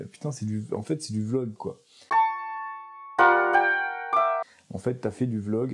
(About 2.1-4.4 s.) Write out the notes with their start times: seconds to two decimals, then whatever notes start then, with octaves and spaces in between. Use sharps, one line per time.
2.11 A5 C#6
3.18 G3 F4 A#4 F#5
3.53 F#5 G5
4.13 E5 D6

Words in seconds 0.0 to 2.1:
putain, c'est du, en fait, c'est du vlog quoi.